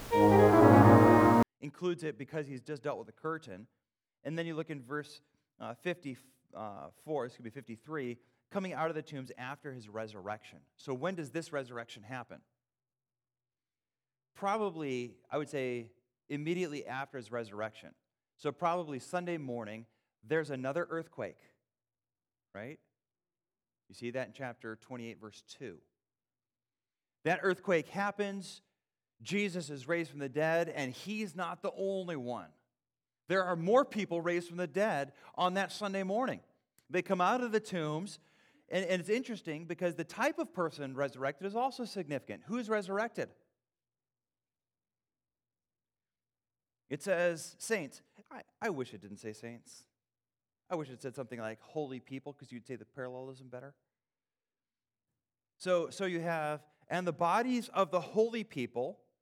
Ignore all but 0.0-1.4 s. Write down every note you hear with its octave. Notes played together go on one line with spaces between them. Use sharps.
G#2 A#4
G4
G#4
A#2 E4
C#4
C#4
D#4
A#2